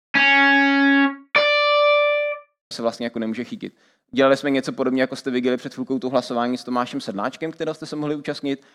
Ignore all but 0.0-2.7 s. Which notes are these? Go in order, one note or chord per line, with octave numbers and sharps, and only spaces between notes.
C#4
D5